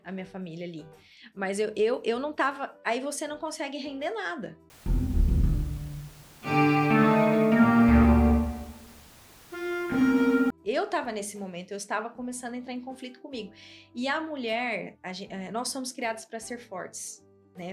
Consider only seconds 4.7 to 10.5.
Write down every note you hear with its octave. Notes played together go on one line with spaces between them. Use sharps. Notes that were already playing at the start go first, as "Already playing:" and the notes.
E1 C4
D1 E3
D1 A#1
D3
D3 G4
D#3 A3 D4 D#4
A#2 A#3 G4
D2
F4
C4 C#4 A#4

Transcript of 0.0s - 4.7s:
A minha família ali. Mas eu, eu, eu não tava. Aí você não consegue render nada.